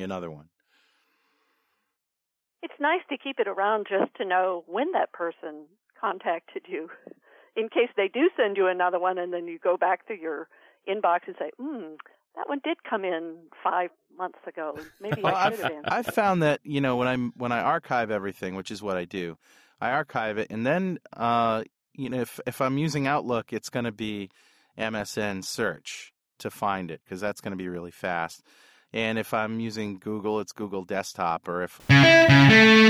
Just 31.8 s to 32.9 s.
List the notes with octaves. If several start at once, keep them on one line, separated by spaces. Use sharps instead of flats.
C#3
E4
C#3
A3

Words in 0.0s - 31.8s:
another one. It's nice to keep it around just to know when that person contacted you. In case they do send you another one and then you go back to your inbox and say, hmm, that one did come in five months ago. Maybe Well, I should have I've, answered. I've found that you know when I'm when I archive everything, which is what I do, I archive it, and then uh, you know if if I'm using Outlook, it's going to be MSN search to find it because that's going to be really fast. And if I'm using Google, it's Google Desktop or if